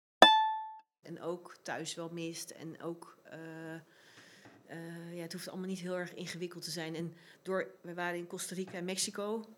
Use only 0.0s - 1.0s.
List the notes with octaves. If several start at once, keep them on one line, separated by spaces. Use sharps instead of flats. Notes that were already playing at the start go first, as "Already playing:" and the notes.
A5